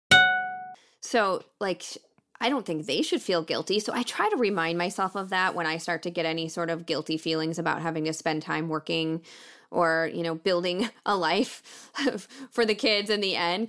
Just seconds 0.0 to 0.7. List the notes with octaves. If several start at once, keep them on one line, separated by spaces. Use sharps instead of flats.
F#5